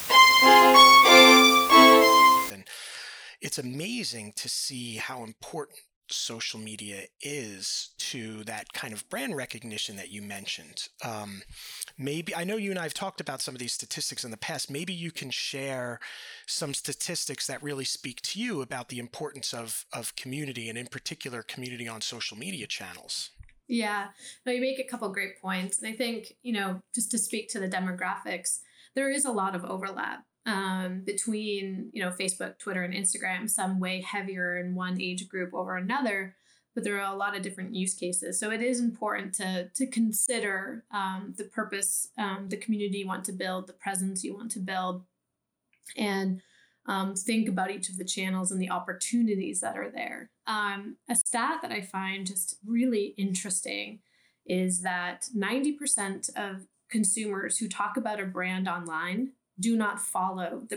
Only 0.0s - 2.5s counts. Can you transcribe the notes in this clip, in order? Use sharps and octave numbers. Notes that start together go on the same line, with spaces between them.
C6
C4 F4 G#4
C#6
C4 F4 A4 D6
C4 E4 A4 C#6
C6